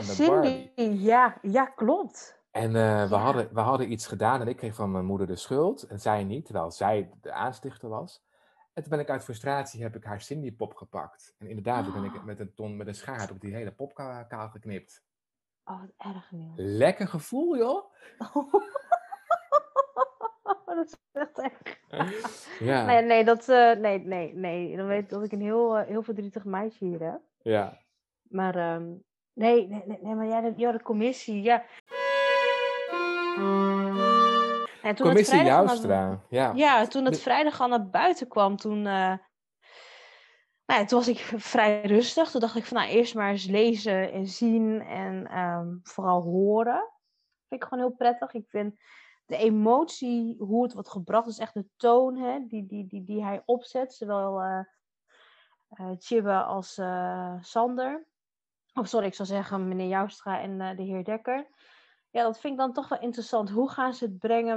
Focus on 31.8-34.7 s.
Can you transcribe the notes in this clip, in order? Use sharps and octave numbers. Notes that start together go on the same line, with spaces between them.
B4 C#5
F4
G3
A#3 D5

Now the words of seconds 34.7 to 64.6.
En toen Commissie het Joustra, naar, ja. ja, toen het vrijdag al naar buiten kwam, toen, eh, nou ja, toen was ik vrij rustig. Toen dacht ik van, nou, eerst maar eens lezen en zien en ehm, vooral horen. Vind ik gewoon heel prettig. Ik vind de emotie, hoe het wordt gebracht, is echt de toon hè, die, die, die, die hij opzet. Zowel Tjibbe als eh, Sander. Of sorry, ik zou zeggen meneer Joustra en de heer Dekker. Ja, dat vind ik dan toch wel interessant. Hoe gaan ze het brengen?